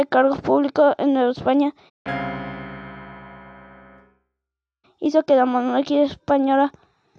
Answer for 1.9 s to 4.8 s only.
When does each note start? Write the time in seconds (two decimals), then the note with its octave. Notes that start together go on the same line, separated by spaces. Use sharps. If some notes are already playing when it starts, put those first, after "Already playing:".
2.06 C2 C#3 C4 F5 G#6